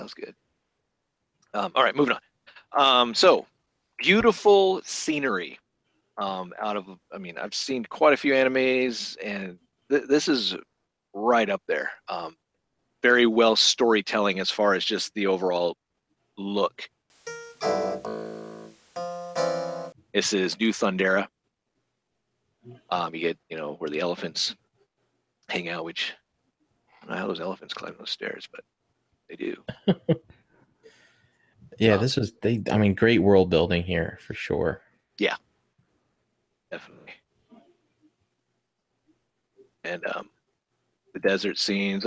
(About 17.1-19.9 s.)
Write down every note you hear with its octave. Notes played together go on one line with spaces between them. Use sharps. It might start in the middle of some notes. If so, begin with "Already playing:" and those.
A#4
B1 G2 D3 E4 G#4 D6
A1
F3
E3 F3 C4 C#4 D5